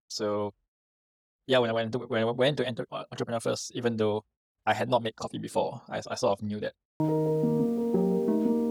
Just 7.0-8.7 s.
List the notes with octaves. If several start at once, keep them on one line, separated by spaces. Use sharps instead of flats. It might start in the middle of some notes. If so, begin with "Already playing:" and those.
Already playing: D#3 D#4
A#4
A#4
A#3
A#3
A#4
F#3 G4
A#4
A3 D#4
A#3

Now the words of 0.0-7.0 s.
So, yeah, when I went to when I went to enter entrepreneur first, even though I had not made coffee before, I, I sort of knew that